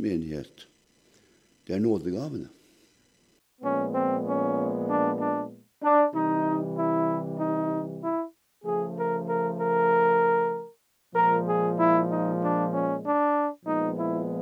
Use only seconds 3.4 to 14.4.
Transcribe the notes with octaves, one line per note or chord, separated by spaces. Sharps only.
A#2 F3 G#3 B3 C#4
C4
C#4
D4
D4
D4
C3 E3 G3 D#4
E4
D#4
E4
C#3 F3 A3 G#4
A#4
A#4
A#4
A#2 F3 G#3 A#4
G#4
E4
D#4
D4
C#4
D4
A#2 F3 G#3 B3 D#4
E4